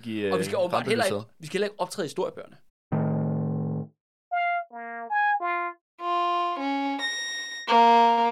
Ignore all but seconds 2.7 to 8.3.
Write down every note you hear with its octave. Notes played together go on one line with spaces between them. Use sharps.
A2 D#3 A3
F5
A#3
G#5
F4
F4
C#4
A#6
A#3